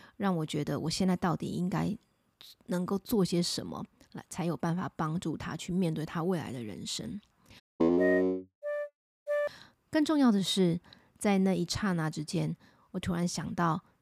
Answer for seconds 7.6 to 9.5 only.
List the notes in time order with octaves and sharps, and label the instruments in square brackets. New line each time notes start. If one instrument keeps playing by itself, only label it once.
[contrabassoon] E2
F2
[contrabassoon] F#2 [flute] D#5
[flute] D5
D5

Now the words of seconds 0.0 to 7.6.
让我觉得，我现在到底应该能够做些什么，来才有办法帮助他去面对他未来的人生。